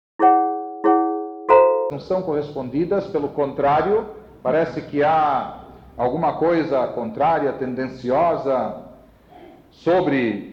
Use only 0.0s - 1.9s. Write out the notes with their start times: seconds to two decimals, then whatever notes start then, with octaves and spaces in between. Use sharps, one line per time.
0.19 E4 G#4 C#5 F#5
0.84 E4 G#4 C#5 F#5
1.49 F#4 A4 C5 F5 A#5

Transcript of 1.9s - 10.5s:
não são correspondidas, pelo contrário, parece que há alguma coisa contrária, tendenciosa sobre